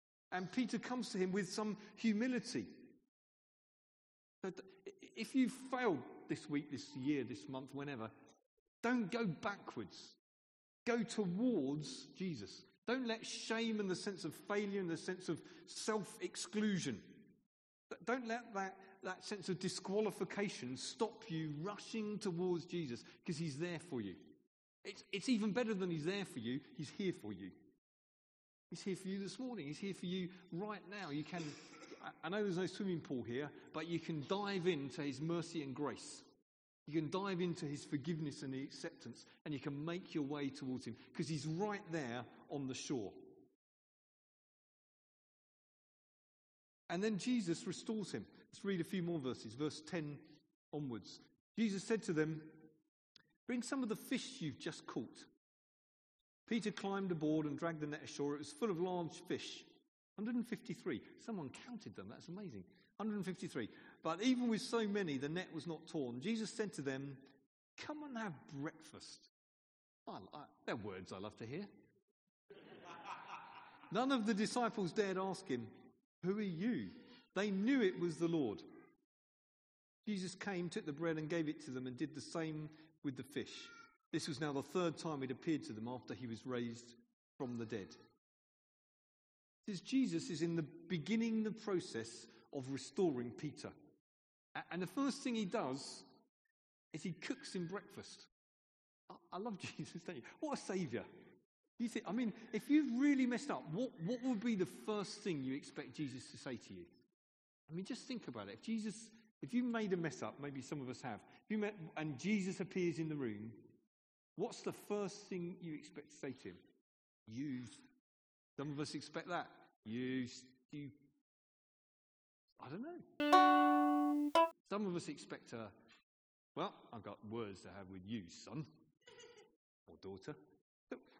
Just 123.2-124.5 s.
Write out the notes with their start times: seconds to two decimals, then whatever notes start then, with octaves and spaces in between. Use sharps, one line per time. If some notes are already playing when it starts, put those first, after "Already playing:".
Already playing: D4
123.33 F#4
124.35 E4